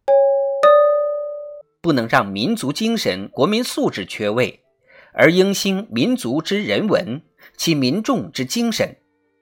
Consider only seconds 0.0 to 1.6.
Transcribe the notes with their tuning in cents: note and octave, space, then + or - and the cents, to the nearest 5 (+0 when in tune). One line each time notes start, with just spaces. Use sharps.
C#5 -10 G#5 -45
D5 +0 D#6 -10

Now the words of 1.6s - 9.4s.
不能让民族精神、国民素质缺位，而应兴民族之人文，启民众之精神。